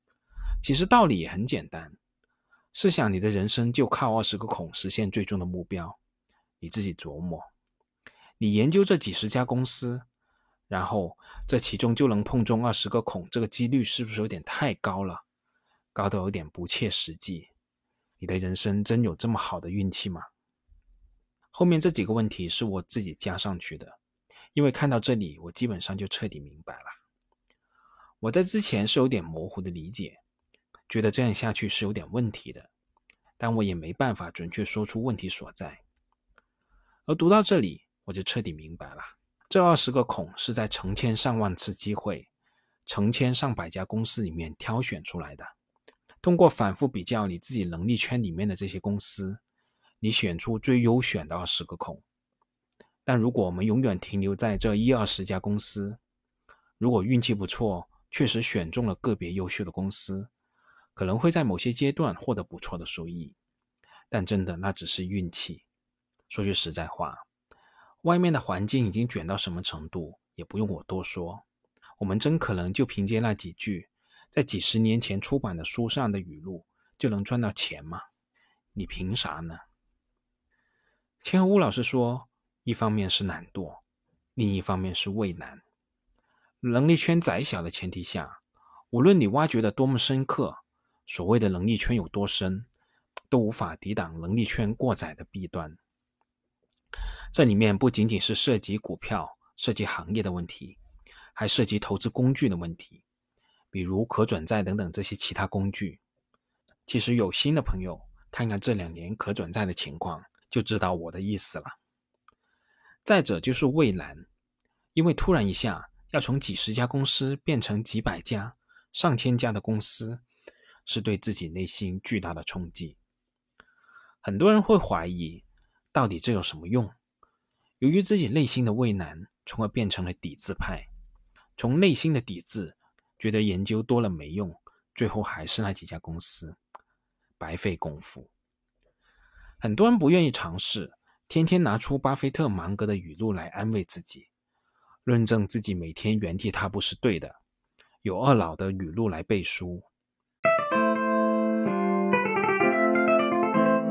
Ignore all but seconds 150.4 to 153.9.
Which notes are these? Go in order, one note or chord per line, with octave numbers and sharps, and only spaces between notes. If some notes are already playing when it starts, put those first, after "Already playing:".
E5
D5
A3 E4 C5
C5
G3 D4 F4
B4
A4
G4
A4
G4
A3 C4 F4 G4
E5
F5
E5
D5
F4
A4
E3 A3 C4 E4 C5
C5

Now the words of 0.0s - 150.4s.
其实道理也很简单，试想你的人生就靠二十个孔实现最终的目标，你自己琢磨。你研究这几十家公司。然后这其中就能碰中二十个孔，这个几率是不是有点太高了？高的有点不切实际。你的人生真有这么好的运气吗？后面这几个问题是我自己加上去的，因为看到这里，我基本上就彻底明白了。我在之前是有点模糊的理解，觉得这样下去是有点问题的，但我也没办法准确说出问题所在。而读到这里，我就彻底明白了。这二十个孔是在成千上万次机会、成千上百家公司里面挑选出来的。通过反复比较你自己能力圈里面的这些公司，你选出最优选的二十个孔。但如果我们永远停留在这一二十家公司，如果运气不错，确实选中了个别优秀的公司，可能会在某些阶段获得不错的收益。但真的那只是运气。说句实在话。外面的环境已经卷到什么程度，也不用我多说。我们真可能就凭借那几句在几十年前出版的书上的语录，就能赚到钱吗？你凭啥呢？千和屋老师说，一方面是懒惰，另一方面是畏难。能力圈窄小的前提下，无论你挖掘的多么深刻，所谓的能力圈有多深，都无法抵挡能力圈过窄的弊端。这里面不仅仅是涉及股票、涉及行业的问题，还涉及投资工具的问题，比如可转债等等这些其他工具。其实有心的朋友看看这两年可转债的情况，就知道我的意思了。再者就是蔚蓝，因为突然一下要从几十家公司变成几百家、上千家的公司，是对自己内心巨大的冲击。很多人会怀疑。到底这有什么用？由于自己内心的畏难，从而变成了抵制派。从内心的抵制，觉得研究多了没用，最后还是那几家公司，白费功夫。很多人不愿意尝试，天天拿出巴菲特、芒格的语录来安慰自己，论证自己每天原地踏步是对的，有二老的语录来背书。